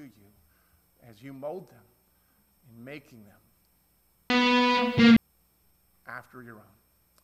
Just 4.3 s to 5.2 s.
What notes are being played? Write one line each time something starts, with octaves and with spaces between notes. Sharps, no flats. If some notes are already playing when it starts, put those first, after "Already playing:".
Already playing: B3
A#3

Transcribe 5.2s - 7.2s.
after your own.